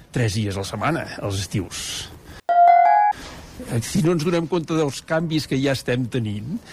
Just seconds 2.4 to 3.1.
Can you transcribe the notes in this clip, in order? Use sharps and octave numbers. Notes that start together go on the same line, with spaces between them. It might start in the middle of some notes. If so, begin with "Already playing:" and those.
F5
F#5
G#5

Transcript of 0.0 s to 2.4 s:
tres dies a la setmana els estius.